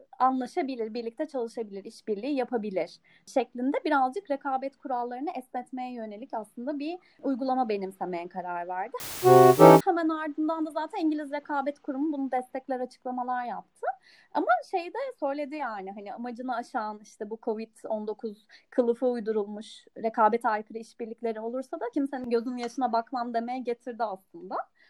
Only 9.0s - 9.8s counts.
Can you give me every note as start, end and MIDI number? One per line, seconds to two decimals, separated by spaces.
9.25 9.50 48
9.25 9.50 66
9.59 9.75 52
9.59 9.75 61
9.59 9.75 63
9.59 9.75 67
9.59 9.75 69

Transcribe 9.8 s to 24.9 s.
Hemen ardından da zaten İngiliz Rekabet Kurumu bunu destekler açıklamalar yaptı. Ama şey de söyledi yani hani amacını aşan işte bu Covid-19 kılıfı uydurulmuş rekabet aykırı işbirlikleri olursa da kimsenin gözünün yaşına bakmam demeye getirdi aslında.